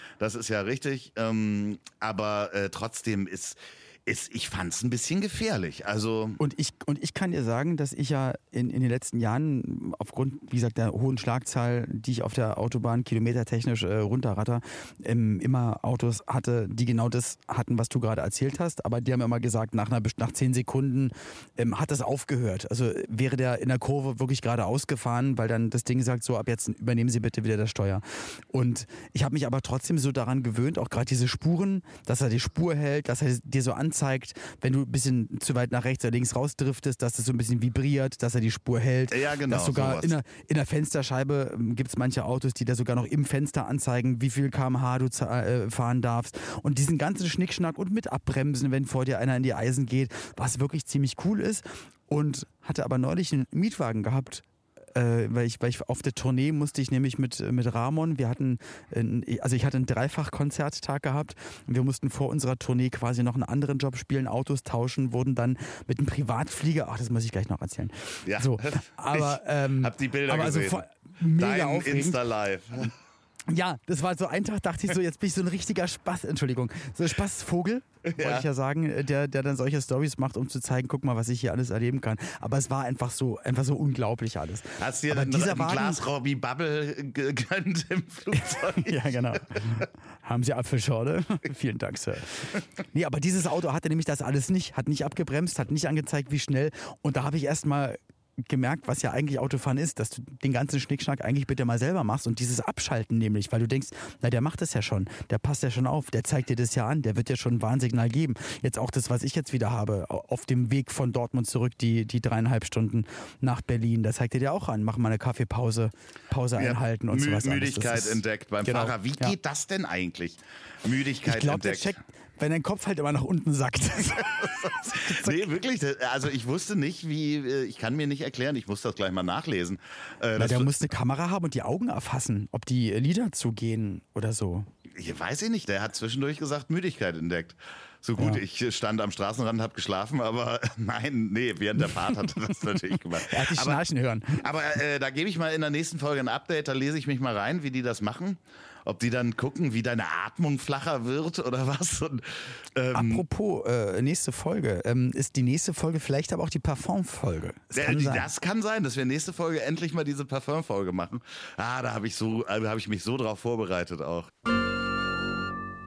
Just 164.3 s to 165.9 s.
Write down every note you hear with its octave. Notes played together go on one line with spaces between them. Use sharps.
F#1 A#3 C5 D6 F6 A6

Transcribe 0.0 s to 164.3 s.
das ist ja richtig. Ähm, aber äh, trotzdem ist, ist ich fand es ein bisschen gefährlich. Also Und ich, und ich kann dir sagen, dass ich ja in, in den letzten Jahren aufgrund, wie gesagt, der hohen Schlagzahl, die ich auf der Autobahn kilometertechnisch äh, runterratter, ähm, immer Autos hatte, die genau das hatten, was du gerade erzählt hast. Aber die haben immer gesagt, nach, einer, nach zehn Sekunden ähm, hat das aufgehört. Also wäre der in der Kurve wirklich gerade ausgefahren, weil dann das Ding sagt, so ab jetzt übernehmen Sie bitte wieder das Steuer. Und ich habe mich aber trotzdem so daran gewöhnt, auch gerade diese Spuren, dass er die Spur hält, dass er dir so anzeigt, wenn du ein bisschen zu weit nach rechts oder links rausdriftest, dass das so ein bisschen vibriert, dass er die Spur hält. Ja, genau, Dass sogar in der, in der Fensterscheibe gibt es manche Autos, die da sogar noch im Fenster anzeigen, wie viel kmh du äh, fahren darfst. Und diesen ganzen Schnickschnack und mit abbremsen, wenn vor dir einer in die Eisen geht, was wirklich ziemlich cool ist. Und hatte aber neulich einen Mietwagen gehabt, äh, weil, ich, weil ich auf der Tournee musste ich nämlich mit, mit Ramon, wir hatten, ein, also ich hatte einen Dreifach-Konzerttag gehabt und wir mussten vor unserer Tournee quasi noch einen anderen Job spielen, Autos tauschen, wurden dann mit einem Privatflieger, ach, das muss ich gleich noch erzählen. Ja. So, aber, Ich ähm, hab die Bilder aber gesehen. Also mega dein aufregend. Insta-Live. Ja, das war so ein Tag, dachte ich so, jetzt bin ich so ein richtiger Spaß, Entschuldigung, so ein Spaßvogel, wollte ich ja sagen, der, der dann solche Stories macht, um zu zeigen, guck mal, was ich hier alles erleben kann. Aber es war einfach so, einfach so unglaublich alles. Hast dir Aber ein, dieser ein Wagen- Glas Robbie Bubble gegönnt im Flugzeug? Ja, genau. Haben Sie Apfelschorle? Vielen Dank, Sir. Nee, aber dieses Auto hatte nämlich das alles nicht, hat nicht abgebremst, hat nicht angezeigt, wie schnell. Und da habe ich erst mal gemerkt, was ja eigentlich Autofahren ist, dass du den ganzen Schnickschnack eigentlich bitte mal selber machst und dieses Abschalten nämlich, weil du denkst, na, der macht das ja schon, der passt ja schon auf, der zeigt dir das ja an, der wird dir schon ein Warnsignal geben. Jetzt auch das, was ich jetzt wieder habe, auf dem Weg von Dortmund zurück, die, die dreieinhalb Stunden nach Berlin, da zeigt er dir auch an, mach mal eine Kaffeepause, Pause einhalten und Mü sowas. Das Müdigkeit ist- entdeckt beim Genau, Fahrer. Wie ja. geht das denn eigentlich? Müdigkeit Ich glaube, der entdeckt. checkt, wenn dein Kopf halt immer nach unten sackt. Nee, wirklich. Also ich wusste nicht, wie, äh, ich kann mir nicht erklären, ich muss das gleich mal nachlesen. Äh, Na, der muss eine Kamera haben und die Augen erfassen, ob die Lieder zugehen oder so. ich weiß ich nicht, der hat zwischendurch gesagt, Müdigkeit entdeckt. So gut, Ja. ich stand am Straßenrand, habe geschlafen, aber nein, nee, während der Fahrt hat er das natürlich gemacht. Er hat dich aber, schnarchen hören. aber äh, da gebe ich mal in der nächsten Folge ein Update, da lese ich mich mal rein, wie die das machen. Ob die dann gucken, wie deine Atmung flacher wird oder was. Und, ähm, Apropos äh, nächste Folge, ähm, ist die nächste Folge vielleicht aber auch die Parfum-Folge. Das sein. Das kann sein, dass wir nächste Folge endlich mal diese Parfum-Folge machen. Ah, da habe ich so, äh, habe ich mich so drauf vorbereitet auch.